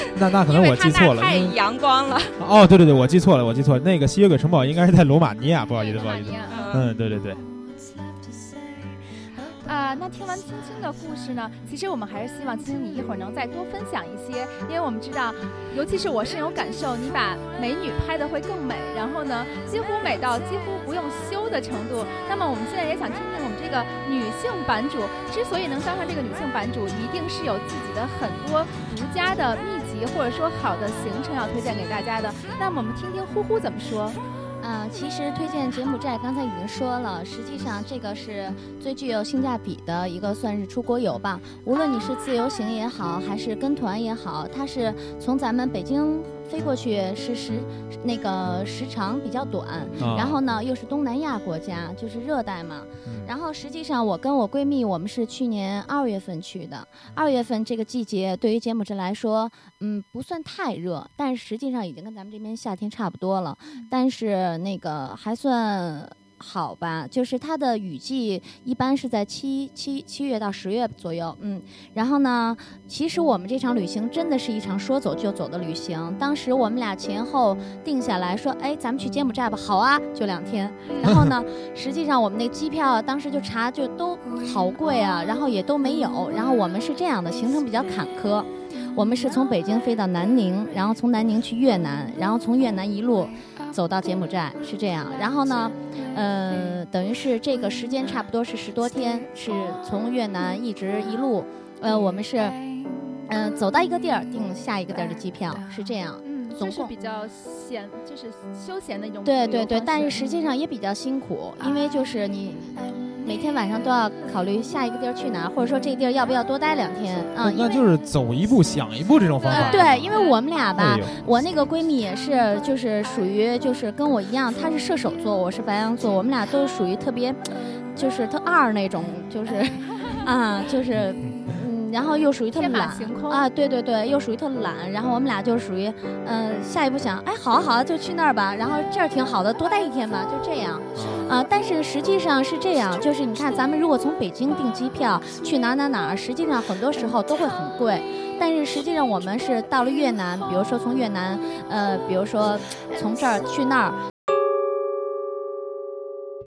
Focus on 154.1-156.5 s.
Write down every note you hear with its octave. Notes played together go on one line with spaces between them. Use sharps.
G4 G#4 C#5 D6